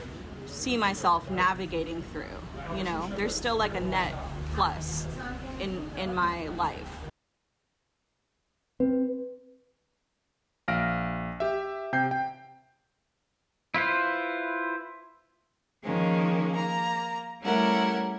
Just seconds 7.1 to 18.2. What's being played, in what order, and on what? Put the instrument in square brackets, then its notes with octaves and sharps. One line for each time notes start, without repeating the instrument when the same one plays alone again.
[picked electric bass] C4 [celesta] B4
[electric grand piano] A#1 F5 F6 A#6 D7
G4 E5
C3 G5 G6 C7
G5
[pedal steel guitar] E4 F4 B4 C5
[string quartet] D#3 F3 G#3 A#3 C#4
A#3 A#5
G3 A3 C#4 E4 A#4 F#5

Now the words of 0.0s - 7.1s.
see myself navigating through. You know, there's still like a net plus in in my life.